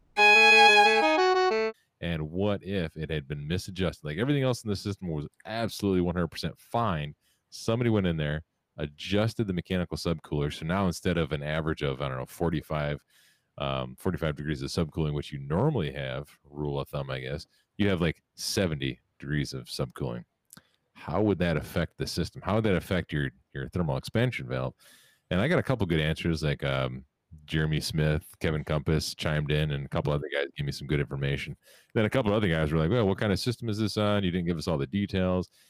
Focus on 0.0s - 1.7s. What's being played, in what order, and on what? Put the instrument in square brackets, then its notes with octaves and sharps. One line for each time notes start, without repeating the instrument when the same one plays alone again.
[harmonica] G#3 [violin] G#5
[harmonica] A3
A3
G#3
A3
D#4
F#4
F#4
A3